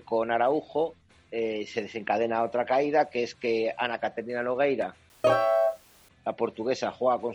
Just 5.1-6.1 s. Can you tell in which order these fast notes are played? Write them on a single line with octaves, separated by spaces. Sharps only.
D#5 C#5 G5 E5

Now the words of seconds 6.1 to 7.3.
la portuguesa, juega con